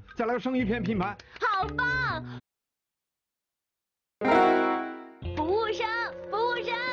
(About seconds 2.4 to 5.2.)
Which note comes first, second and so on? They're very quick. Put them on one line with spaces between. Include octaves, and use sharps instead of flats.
G#3 C4 A#4 E4 F#4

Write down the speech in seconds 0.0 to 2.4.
再来个生鱼片拼盘。好棒！